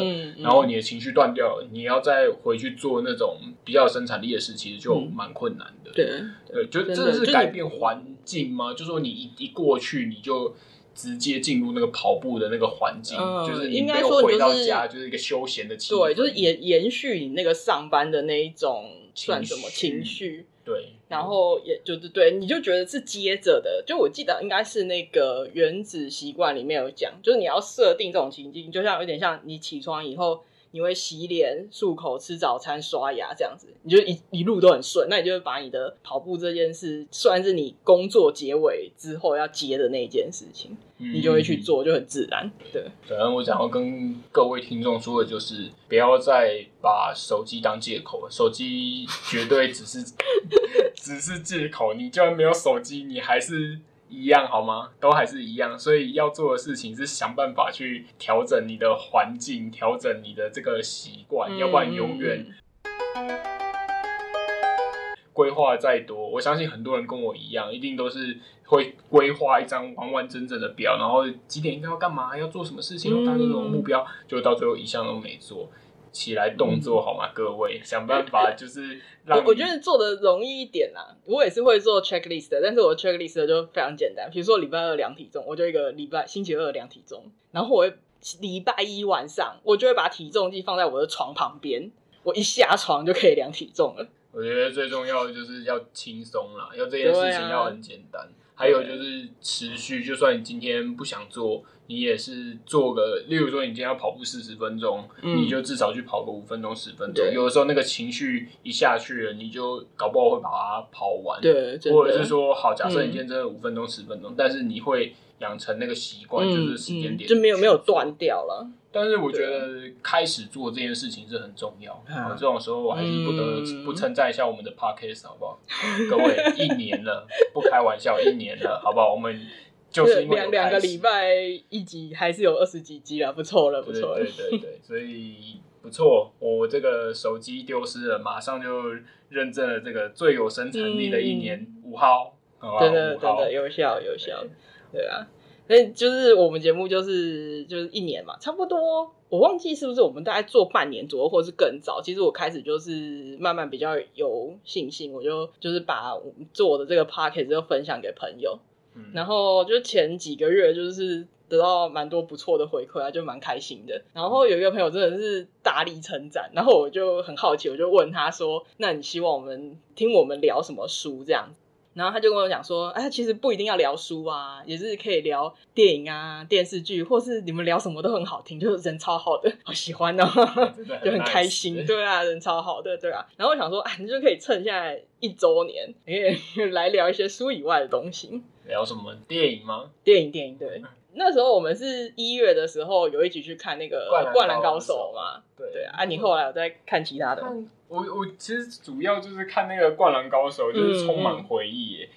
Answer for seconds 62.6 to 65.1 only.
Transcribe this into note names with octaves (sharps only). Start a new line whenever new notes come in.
G#4
B4
B3
E4
G4
G4
G4
G4
G#4
G#4
D#5
G#4
G5
B4
G#4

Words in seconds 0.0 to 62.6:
嗯嗯、然后你的情绪断掉了，你要再回去做那种比较有生产力的事，其实就蛮困难的。对、嗯、对，就真的是改变环境吗？就，就说你一一过去，你就直接进入那个跑步的那个环境，嗯、就是你没有回到家，就是一个休闲的情绪。对，就是延延续你那个上班的那一种算什么情绪？对，然后也就是对，你就觉得是接着的。就我记得应该是那个原子习惯里面有讲，就是你要设定这种情境，就像有点像你起床以后。你会洗脸、漱口、吃早餐、刷牙这样子，你就一一路都很顺。那你就会把你的跑步这件事，算是你工作结尾之后要接的那一件事情，嗯、你就会去做，就很自然。对，反正我想要跟各位听众说的就是，不要再把手机当借口了，手机绝对只是只是借口。你就算没有手机，你还是。一样好吗？都还是一样，所以要做的事情是想办法去调整你的环境，调整你的这个习惯，嗯、要不然永远